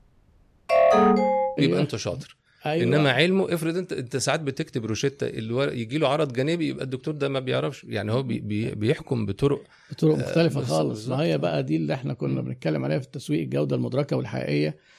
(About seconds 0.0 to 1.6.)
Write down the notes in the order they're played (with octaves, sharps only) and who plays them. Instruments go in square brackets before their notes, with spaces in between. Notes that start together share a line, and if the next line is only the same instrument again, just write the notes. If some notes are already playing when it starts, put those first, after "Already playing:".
[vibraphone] C5 D5 E5 F5 C#6
G3 A#3 G#4 A4 F#5 D#6
C5 G#5